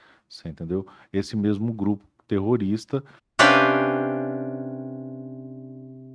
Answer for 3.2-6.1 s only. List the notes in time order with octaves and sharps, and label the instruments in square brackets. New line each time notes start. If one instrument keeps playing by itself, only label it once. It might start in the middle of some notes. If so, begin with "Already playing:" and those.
[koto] C3 C#4 D4 B4 F5 G5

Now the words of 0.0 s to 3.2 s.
Você entendeu? Esse mesmo grupo terrorista